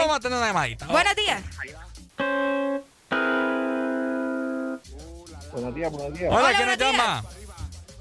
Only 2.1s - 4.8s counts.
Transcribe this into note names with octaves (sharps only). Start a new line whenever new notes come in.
C#4 C5
C4 E4 G#4 A#4 B4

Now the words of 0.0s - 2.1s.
vamos a tener una llamadita. Buenos días.